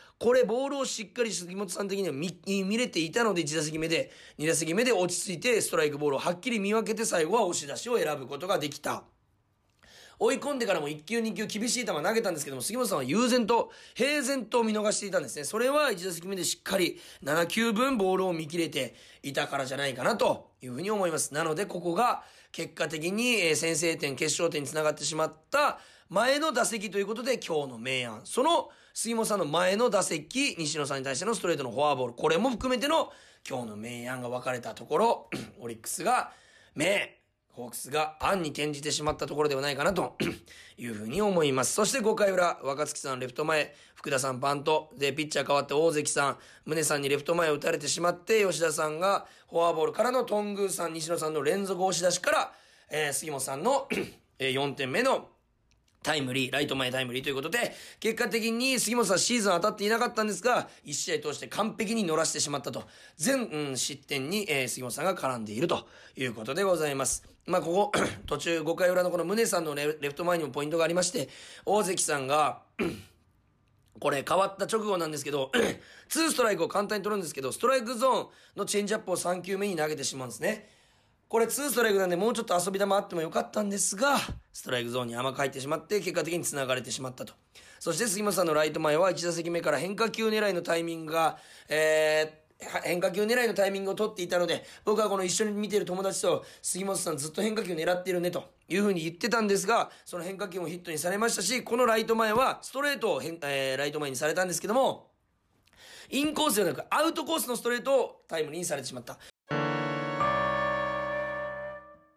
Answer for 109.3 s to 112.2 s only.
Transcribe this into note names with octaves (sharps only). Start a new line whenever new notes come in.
D3 E3 A#3 D#4 C#5
C2 D5 D6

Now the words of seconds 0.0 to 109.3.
これ、ボールをしっかり杉本さん的には見、見れていたので、1打席目で、2打席目で落ち着いて、ストライクボールをはっきり見分けて、最後は押し出しを選ぶことができた。追い込んでからも1球2球厳しい球投げたんですけども、杉本さんは悠然と、平然と見逃していたんですね。それは1打席目でしっかり7球分ボールを見切れていたからじゃないかなというふうに思います。なので、ここが結果的に先制点、決勝点につながってしまった前の打席ということで今日の明暗。その杉本さんの前の打席、西野さんに対してのストレートのフォアボール。これも含めての今日の明暗が分かれたところ、 オリックスが明ホークスが案に転じてしまったところではないかなというふうに思います。そして5回裏、若月さんレフト前、福田さんパント、で、ピッチャー変わって大関さん、宗さんにレフト前を打たれてしまって、吉田さんがフォアボールからの頓宮さん、西野さんの連続押し出しから、えー、杉本さんの え4点目の タイムリー、ライト前タイムリーということで、結果的に杉本さんシーズン当たっていなかったんですが、1試合通して完璧に乗らせてしまったと。全、うん、失点に、えー、杉本さんが絡んでいるということでございます。まあ、ここ、 途中5回裏のこの宗さんのレフト前にもポイントがありまして、大関さんがこれ変わった直後なんですけど、2ストライクを簡単に取るんですけど、ストライクゾーンのチェンジアップを3球目に投げてしまうんですね。これ2ストライクなんでもうちょっと遊び球あってもよかったんですが、ストライクゾーンに甘く入ってしまって、結果的に繋がれてしまったと。そして杉本さんのライト前は1打席目から変化球狙いのタイミングが、えー、変化球狙いのタイミングを取っていたので、僕はこの一緒に見ている友達と、杉本さんずっと変化球狙ってるね、という風に言ってたんですが、その変化球もヒットにされましたし、このライト前は、ストレートを変、えー、ライト前にされたんですけども、インコースではなくアウトコースのストレートをタイムリーにされてしまった。